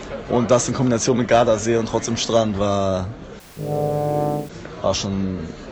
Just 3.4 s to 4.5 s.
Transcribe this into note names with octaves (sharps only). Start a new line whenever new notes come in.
G#1 D3